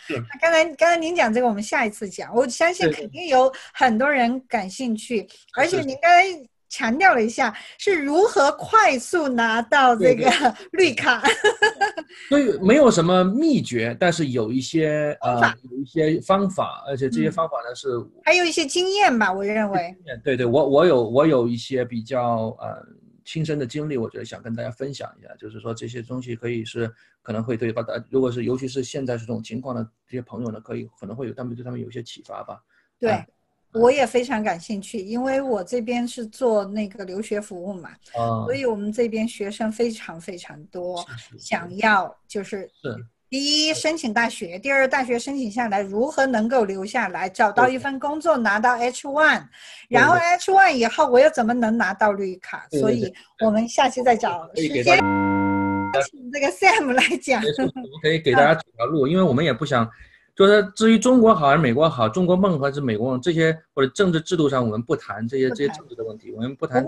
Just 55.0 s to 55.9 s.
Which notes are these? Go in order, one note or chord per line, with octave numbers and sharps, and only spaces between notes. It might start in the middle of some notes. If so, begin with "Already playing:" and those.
Already playing: G2 A#5 F6 C7